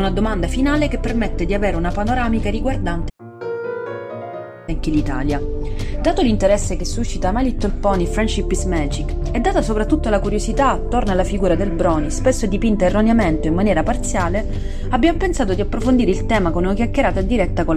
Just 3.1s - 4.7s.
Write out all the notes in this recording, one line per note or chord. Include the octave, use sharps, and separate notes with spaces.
A#2
F3 A#4
G#3 B4
A#2 C#5
A#2 D#5
F5
F3 D#5